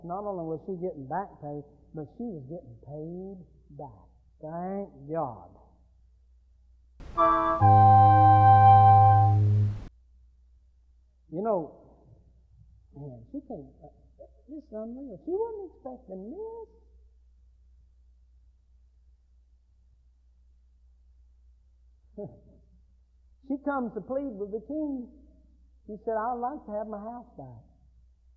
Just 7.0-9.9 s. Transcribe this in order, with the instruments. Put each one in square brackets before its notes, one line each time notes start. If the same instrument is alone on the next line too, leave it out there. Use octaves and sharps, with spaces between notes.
[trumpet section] A3 E4 [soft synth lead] D6
[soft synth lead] G#2 [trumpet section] C5 G5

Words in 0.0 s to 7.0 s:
Not only was she getting back pay, but she was getting paid back. Thank God.